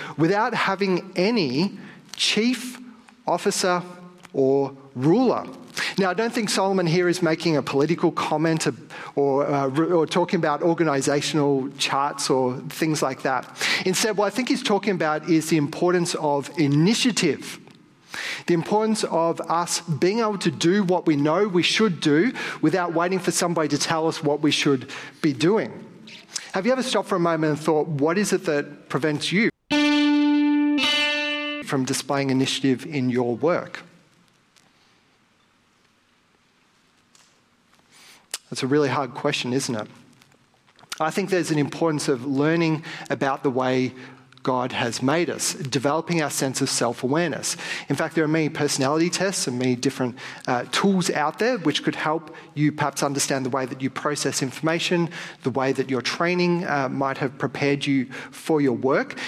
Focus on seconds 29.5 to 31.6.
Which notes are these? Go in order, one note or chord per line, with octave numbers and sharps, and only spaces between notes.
D4
C4
D4